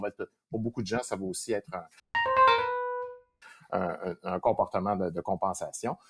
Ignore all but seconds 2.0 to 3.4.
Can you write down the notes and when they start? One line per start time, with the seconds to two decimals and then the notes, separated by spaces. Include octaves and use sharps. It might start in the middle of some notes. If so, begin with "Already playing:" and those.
2.15 A#5
2.26 C5
2.37 C5
2.48 A#4
2.58 B4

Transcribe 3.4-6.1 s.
un, un, comportement de, de, compensation.